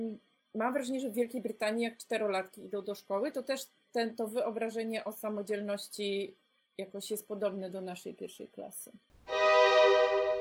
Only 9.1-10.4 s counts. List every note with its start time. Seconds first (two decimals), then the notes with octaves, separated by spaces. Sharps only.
9.29 G4 B4 D#5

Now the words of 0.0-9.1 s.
mam wrażenie, że w Wielkiej Brytanii jak czterolatki idą do szkoły, to też ten, to wyobrażenie o samodzielności jakoś jest podobne do naszej pierwszej klasy.